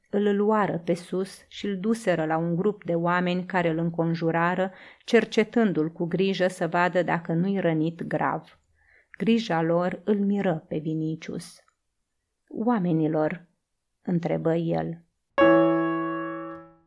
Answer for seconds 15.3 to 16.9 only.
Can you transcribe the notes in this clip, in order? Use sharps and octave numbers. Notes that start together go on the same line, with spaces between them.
E3 C#5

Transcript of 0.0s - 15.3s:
îl luară pe sus și îl duseră la un grup de oameni care îl înconjurară, cercetându-l cu grijă să vadă dacă nu-i rănit grav. Grija lor îl miră pe Vinicius. Oamenilor, întrebă el,